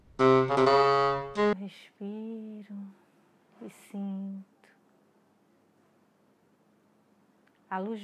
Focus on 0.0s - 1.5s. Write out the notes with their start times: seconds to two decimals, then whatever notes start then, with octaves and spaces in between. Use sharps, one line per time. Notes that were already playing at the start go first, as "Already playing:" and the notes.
0.20 C3
0.49 C#3
0.57 C3
0.66 C#3
1.37 G#3